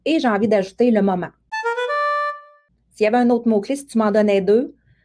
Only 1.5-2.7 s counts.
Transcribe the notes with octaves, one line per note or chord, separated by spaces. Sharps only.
A5
A#4
B4
D5